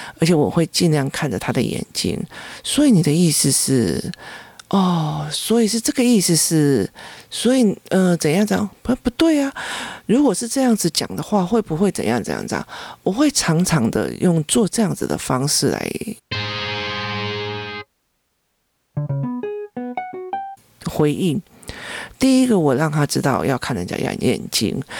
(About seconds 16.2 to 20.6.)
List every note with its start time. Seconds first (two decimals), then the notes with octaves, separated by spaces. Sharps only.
16.32 G#4 C5
18.97 D3
19.09 C#3
19.23 B3
19.43 G#4
19.77 B3
19.97 F#5
20.14 F#4
20.33 G5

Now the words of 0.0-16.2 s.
而且我会尽量看着他的眼睛。所以你的意思是，哦，所以是这个意思是，所以呃，怎样怎样？不不对啊，如果是这样子讲的话，会不会怎样怎样怎样？我会常常的用做这样子的方式来。